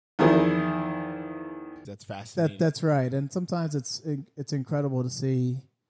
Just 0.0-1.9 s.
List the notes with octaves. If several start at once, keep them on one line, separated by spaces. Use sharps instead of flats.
E2 D#3 F3 E4 G#4 A#4